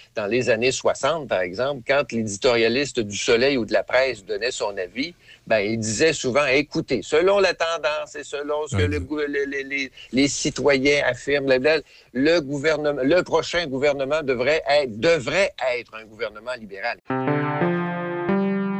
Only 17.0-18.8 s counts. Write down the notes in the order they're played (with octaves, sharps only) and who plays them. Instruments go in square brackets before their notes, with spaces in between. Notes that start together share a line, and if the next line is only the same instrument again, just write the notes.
[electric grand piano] C3
D3
F3
G3